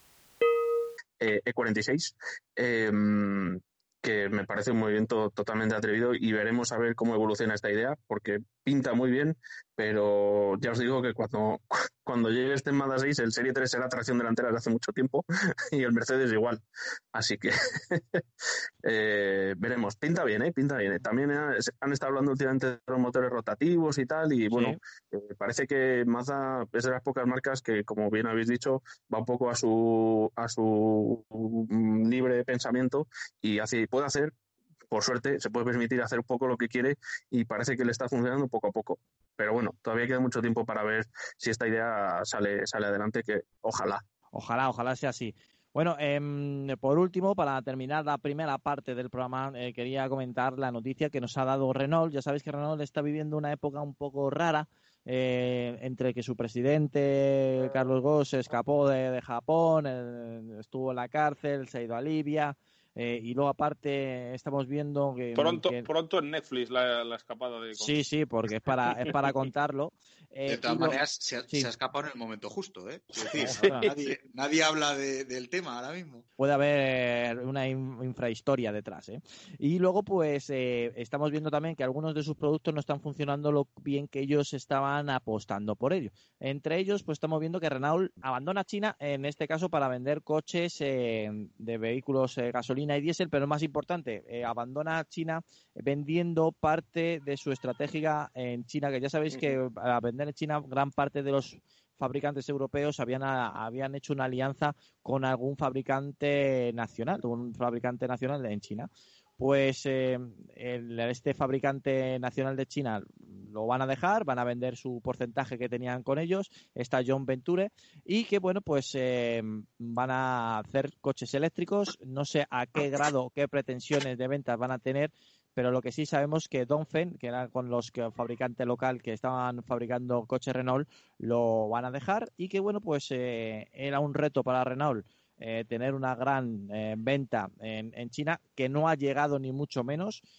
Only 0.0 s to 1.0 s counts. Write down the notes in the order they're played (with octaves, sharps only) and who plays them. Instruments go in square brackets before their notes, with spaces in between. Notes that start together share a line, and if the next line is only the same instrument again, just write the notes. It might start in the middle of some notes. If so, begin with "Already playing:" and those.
[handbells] A#4